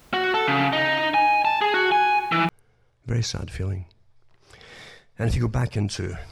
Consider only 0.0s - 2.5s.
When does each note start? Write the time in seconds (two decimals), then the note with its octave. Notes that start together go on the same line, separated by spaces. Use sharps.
0.14 F#4
0.34 A4
0.47 C#3
0.73 D#4
1.14 G#5
1.45 A5
1.61 G#4
1.74 F#4
1.92 G#5
2.32 E3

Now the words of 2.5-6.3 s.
Very sad feeling. And if you go back into